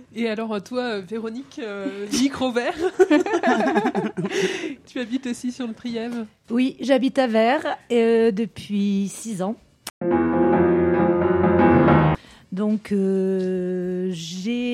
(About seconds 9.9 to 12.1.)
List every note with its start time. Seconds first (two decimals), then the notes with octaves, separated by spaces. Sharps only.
10.01 F3
10.11 E2 E3
10.33 F3
10.43 F#3
10.53 F2 F3
10.94 E3
10.99 F2 F3
11.21 F#2 F#3
11.43 F2 F3
11.59 E2 E3
11.73 D2 D3
11.88 D#2 D#3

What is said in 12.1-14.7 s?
Donc, euh,